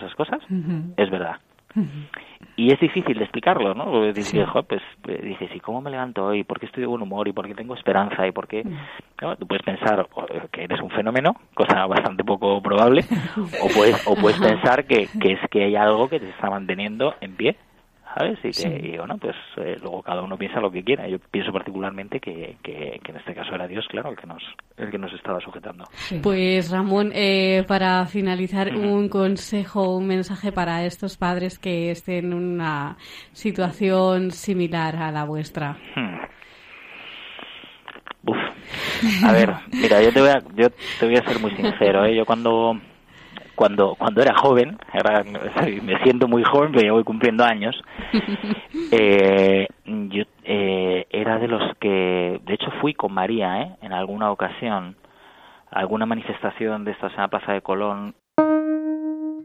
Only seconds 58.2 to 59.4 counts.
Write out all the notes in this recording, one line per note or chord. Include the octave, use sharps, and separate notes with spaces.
D#4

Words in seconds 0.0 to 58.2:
esas cosas, es verdad. Y es difícil de explicarlo, ¿no? Porque dices, Sí. "Jo, pues eh, dices, ¿y cómo me levanto hoy? ¿Por qué estoy de buen humor? ¿Y por qué tengo esperanza? ¿Y por qué? Claro, tú puedes pensar o, eh, que eres un fenómeno, cosa bastante poco probable, o puedes, o puedes pensar que, que es que hay algo que te está manteniendo en pie, ¿sabes? Y, que, Sí. y bueno, pues eh, luego cada uno piensa lo que quiera. Yo pienso particularmente que, que, que en este caso era Dios, claro, el que nos, el que nos estaba sujetando. Sí. Pues Ramón, eh, para finalizar, un consejo, un mensaje para estos padres que estén en una situación similar a la vuestra. Hmm. Uf. A ver, mira, yo te voy a, yo te voy a ser muy sincero, ¿eh? Yo cuando, cuando, cuando era joven, ahora me- siento muy joven, pero ya voy cumpliendo años, eh, yo eh, era de los que, de hecho fui con María, ¿eh? En alguna ocasión, alguna manifestación de estas en la Plaza de Colón,